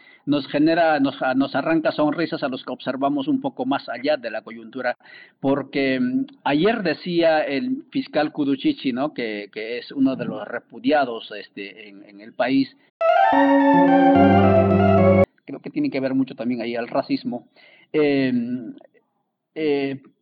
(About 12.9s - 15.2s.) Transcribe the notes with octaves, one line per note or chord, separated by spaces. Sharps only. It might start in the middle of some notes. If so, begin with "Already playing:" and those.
E5
F5
G5
A5
C#4 A#5
A5
F3
G5
G2 F5
G5
F5
D5
E5
G2
E5
F5
E5
F3 C#5